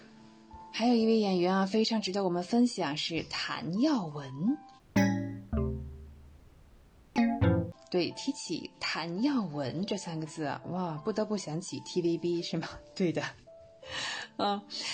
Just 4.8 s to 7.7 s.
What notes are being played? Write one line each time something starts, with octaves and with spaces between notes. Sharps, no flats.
A2 G3 C#4 G#6 A#6 B6
D2 C3
A#3 C#4
F#2 A2 E3 F3